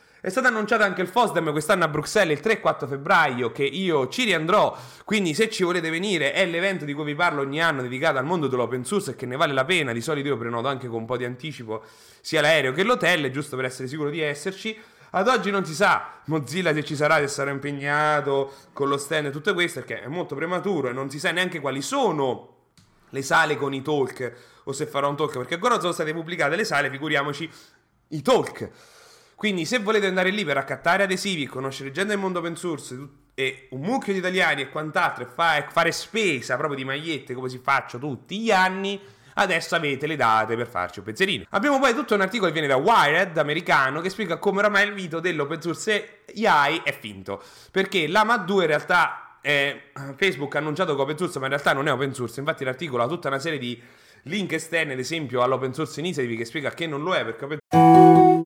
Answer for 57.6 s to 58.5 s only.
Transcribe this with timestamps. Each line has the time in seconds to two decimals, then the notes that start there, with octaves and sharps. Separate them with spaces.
57.73 E3 F#5
57.94 F#4
58.15 F#4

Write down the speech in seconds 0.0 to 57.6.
È stato annunciato anche il FOSDEM quest'anno a Bruxelles il 3 4 febbraio che io ci riandrò, quindi se ci volete venire è l'evento di cui vi parlo ogni anno dedicato al mondo dell'open source e che ne vale la pena, di solito io prenoto anche con un po' di anticipo sia l'aereo che l'hotel, giusto per essere sicuro di esserci. Ad oggi non si sa Mozilla se ci sarà, se sarà impegnato con lo stand e tutto questo, perché è molto prematuro e non si sa neanche quali sono le sale con i talk o se farò un talk, perché ancora non sono state pubblicate le sale, figuriamoci i talk. Quindi se volete andare lì per accattare adesivi, conoscere gente del mondo open source e un mucchio di italiani e quant'altro e fare spesa proprio di magliette come si faccio tutti gli anni, adesso avete le date per farci un pensierino. Abbiamo poi tutto un articolo che viene da Wired americano che spiega come oramai il mito dell'open source AI è finto. Perché l'AMA 2 in realtà è, Facebook ha annunciato che è open source, ma in realtà non è open source. Infatti l'articolo ha tutta una serie di link esterni, ad esempio all'open source initiative che spiega che non lo è, perché open